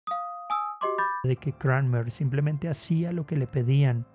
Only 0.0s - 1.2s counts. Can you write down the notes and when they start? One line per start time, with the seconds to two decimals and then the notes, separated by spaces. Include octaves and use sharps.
0.07 F5 D#6
0.50 G#5 D#6 E6
0.81 F#4 G4 D#5 C6 D6
0.98 B5 D6 G6 A6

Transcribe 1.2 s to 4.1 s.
de que Cranmer simplemente hacía lo que le pedían,